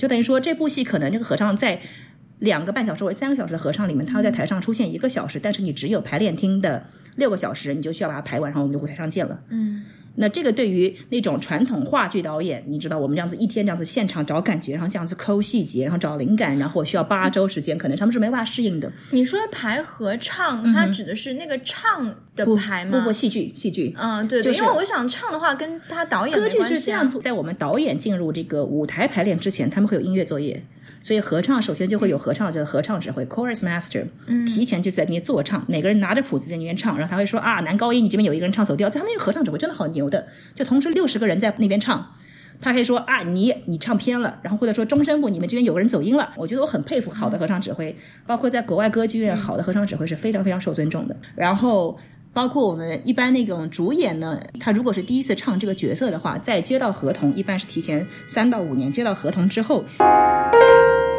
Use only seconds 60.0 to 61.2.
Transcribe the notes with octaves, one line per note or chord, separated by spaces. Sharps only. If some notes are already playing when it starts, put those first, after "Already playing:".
Already playing: C4 D#4 F4 F#4 G#4
A#4
C5
A#4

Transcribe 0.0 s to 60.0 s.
就等于说，这部戏可能这个合唱在两个半小时或者三个小时的合唱里面，它要在台上出现一个小时，但是你只有排练厅的六个小时，你就需要把它排完，然后我们就舞台上见了。嗯，那这个对于那种传统话剧导演，你知道我们这样子一天这样子现场找感觉，然后这样子抠细节，然后找灵感，然后需要八周时间，可能他们是没办法适应的。你说的排合唱，它指的是那个唱的排吗？不不，戏剧戏剧。嗯，对对，就是因为我想唱的话，跟他导演歌剧是这样子，在我们导演进入这个舞台排练之前，他们会有音乐作业，所以合唱首先就会有合唱，就是合唱指挥 chorus master，提前就在那边做唱，每个人拿着谱子在那边唱，然后他会说啊，男高音你这边有一个人唱走调，他们那个合唱指挥真的好牛的，就同时六十个人在那边唱。他可以说啊，你你唱偏了，然后或者说中声部你们这边有个人走音了。我觉得我很佩服好的合唱指挥，包括在国外歌剧院，好的合唱指挥是非常非常受尊重的。然后包括我们一般那种主演呢，他如果是第一次唱这个角色的话，在接到合同，一般是提前三到五年接到合同之后，